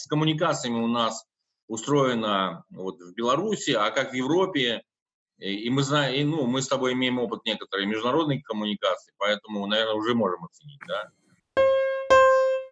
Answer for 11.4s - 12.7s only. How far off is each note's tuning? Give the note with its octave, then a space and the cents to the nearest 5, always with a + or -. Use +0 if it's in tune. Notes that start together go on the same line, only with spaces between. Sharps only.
C5 +40
C5 +10